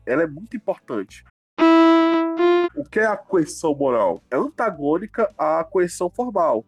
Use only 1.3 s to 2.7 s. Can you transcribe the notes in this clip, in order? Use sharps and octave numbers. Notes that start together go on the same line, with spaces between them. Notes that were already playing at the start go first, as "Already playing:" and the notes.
E4
F4